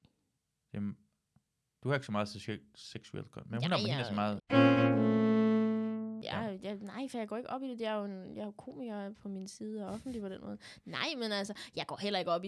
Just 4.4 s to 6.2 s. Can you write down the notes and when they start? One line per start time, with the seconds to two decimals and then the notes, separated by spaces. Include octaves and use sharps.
4.50 A#2 C4 C#4
4.93 A3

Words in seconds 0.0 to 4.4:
det er, du har ikke så meget seksuelt seksuelt godt, men hun har ja, hende så meget.